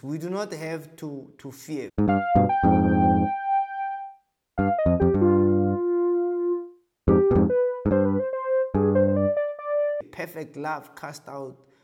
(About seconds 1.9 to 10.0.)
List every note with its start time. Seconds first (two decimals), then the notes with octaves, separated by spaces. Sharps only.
1.98 G#2
2.08 G2 F5
2.35 G2 B2
2.49 G5
2.63 F2 G#2
4.58 G2 F5
4.79 D#5
4.86 F2
5.00 F2 G4
5.14 G2
5.21 F4
7.08 F2 G#2 G4
7.31 B2
7.35 F2 G#2
7.50 B4
7.86 G#2
7.91 G2 C5
8.05 B4
8.20 C5
8.33 C5
8.74 G2 G#4
8.95 C5
9.08 C5
9.17 D5
9.37 D5
9.59 D5